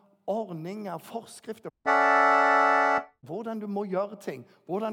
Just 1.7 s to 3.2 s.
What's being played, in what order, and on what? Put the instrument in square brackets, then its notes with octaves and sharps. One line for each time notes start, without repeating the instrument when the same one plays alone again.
[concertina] C#4 A4 D5 E5 F#5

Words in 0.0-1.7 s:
ordninger, forskrifter,